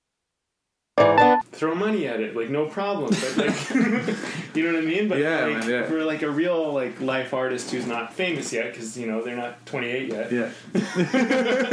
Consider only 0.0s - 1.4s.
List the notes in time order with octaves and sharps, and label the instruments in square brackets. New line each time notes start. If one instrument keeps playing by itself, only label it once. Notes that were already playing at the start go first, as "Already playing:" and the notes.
[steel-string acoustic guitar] G#2 E3 [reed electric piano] D5
[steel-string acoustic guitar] B3 D4 B4 [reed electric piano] A5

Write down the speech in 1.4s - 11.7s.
throw money at it, like no problem. But like, you know what I mean? But Yeah, like, man, yeah. for like a real like life artist who's not famous yet because you know they're not 28 yet. Yeah.